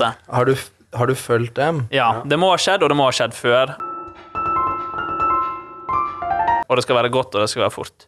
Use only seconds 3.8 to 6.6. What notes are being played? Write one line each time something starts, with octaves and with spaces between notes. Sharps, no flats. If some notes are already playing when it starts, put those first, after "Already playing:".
Already playing: E6
E6
E6
C6
E6
E6
F6
E6
E6
C6
C6
D6
F5
G5
A5
A#5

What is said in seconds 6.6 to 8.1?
Og det skal være godt, og det skal være fort.